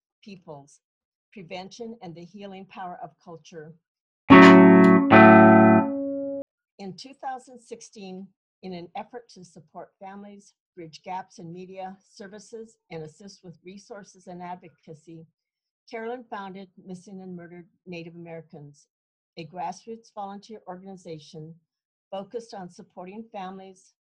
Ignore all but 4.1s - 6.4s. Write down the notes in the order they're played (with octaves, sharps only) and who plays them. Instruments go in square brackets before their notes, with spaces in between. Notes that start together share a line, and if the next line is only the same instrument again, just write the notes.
[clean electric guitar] A2 F#3 A3 [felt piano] C#4
[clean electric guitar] A2 F#3 A3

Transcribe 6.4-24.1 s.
In 2016, in an effort to support families, bridge gaps in media services, and assist with resources and advocacy, Carolyn founded Missing and Murdered Native Americans, a grassroots volunteer organization focused on supporting families,